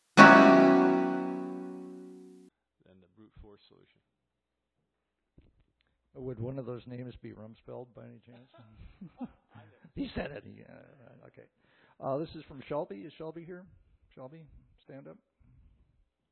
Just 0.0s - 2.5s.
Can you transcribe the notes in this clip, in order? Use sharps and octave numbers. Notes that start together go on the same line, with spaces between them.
F#3 B3 C#4 E4 F#4 G4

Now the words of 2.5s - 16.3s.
than the brute force solution. Would one of those names be Rumsfeld by any chance? he said it. Yeah. okay. Uh, this is from Shelby. Is Shelby here? Shelby, stand up.